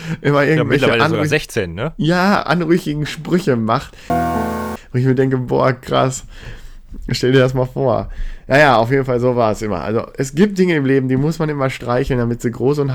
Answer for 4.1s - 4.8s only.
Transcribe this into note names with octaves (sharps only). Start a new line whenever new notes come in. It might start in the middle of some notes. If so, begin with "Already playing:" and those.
Already playing: E2 B2 F5
A3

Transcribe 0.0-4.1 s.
immer Ja, irgendwelche sogar anrüch- 16, ne? ja, anrüchigen Sprüche macht,